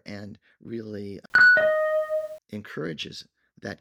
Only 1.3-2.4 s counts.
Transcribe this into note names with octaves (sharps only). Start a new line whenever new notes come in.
F#6
D#5